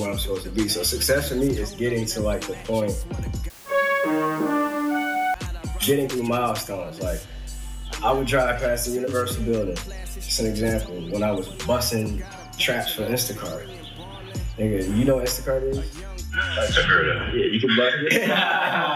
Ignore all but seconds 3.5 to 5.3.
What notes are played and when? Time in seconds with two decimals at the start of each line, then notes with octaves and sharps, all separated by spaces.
3.69 C#5
4.07 D#3
4.44 D4
4.92 F#5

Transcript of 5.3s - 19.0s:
getting through milestones. Like I would drive past the Universal building. Just an example. When I was bussing traps for Instacart. Nigga, you know what Instacart is? I heard of it. Yeah, you can bust it.